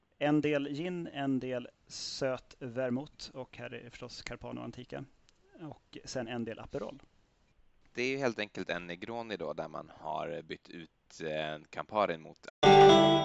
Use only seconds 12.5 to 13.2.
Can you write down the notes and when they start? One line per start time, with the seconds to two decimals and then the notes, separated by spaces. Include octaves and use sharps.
12.63 D3 G3 D4
12.81 D4
12.89 E4